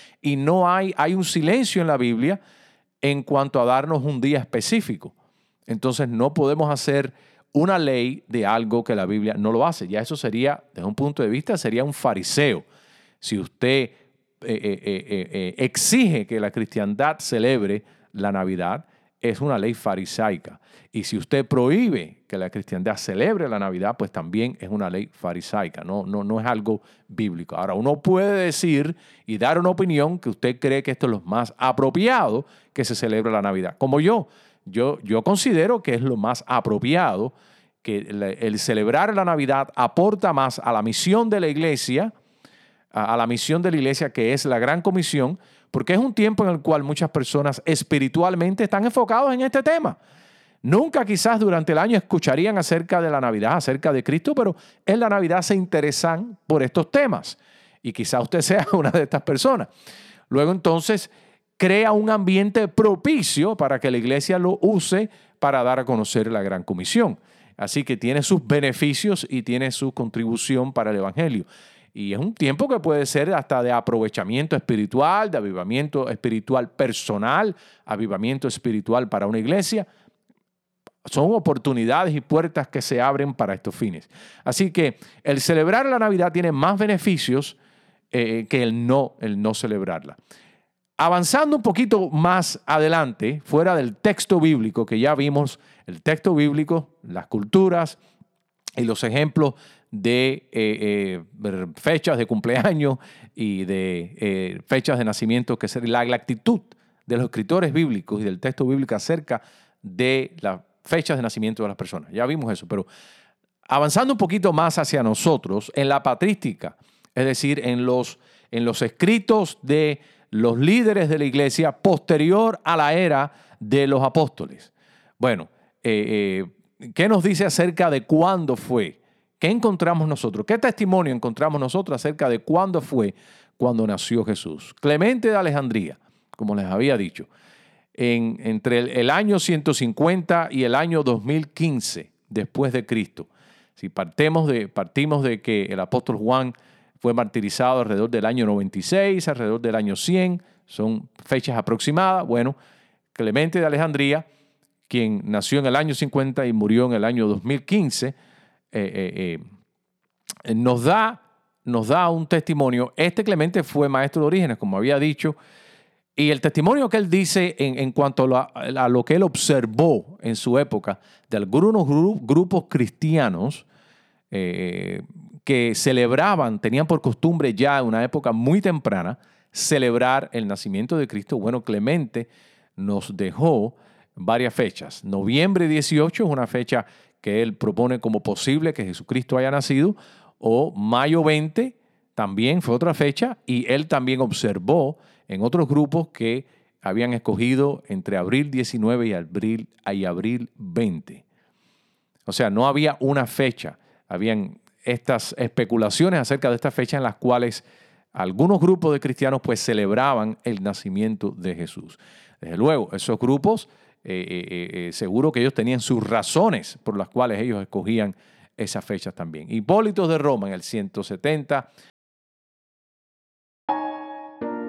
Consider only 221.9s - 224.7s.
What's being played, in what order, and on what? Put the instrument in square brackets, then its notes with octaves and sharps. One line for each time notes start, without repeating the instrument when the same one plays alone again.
[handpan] D#4 C#5 [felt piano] G#5 A#5
[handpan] A#3 F4 A#4 [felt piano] D4